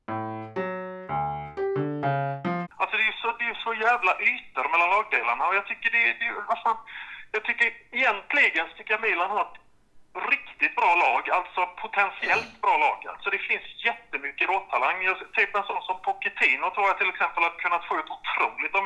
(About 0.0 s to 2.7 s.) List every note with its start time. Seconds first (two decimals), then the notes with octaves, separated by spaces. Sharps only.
0.08 A2
0.56 F#3
1.09 D2
1.57 G4
1.76 D3
2.03 C#3
2.45 F3